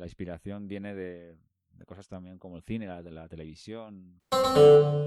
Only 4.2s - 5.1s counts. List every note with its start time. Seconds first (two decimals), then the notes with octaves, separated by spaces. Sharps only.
4.32 C4
4.44 C4
4.56 D3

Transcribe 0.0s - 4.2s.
la inspiración viene de, de cosas también como el cine, la, de la televisión,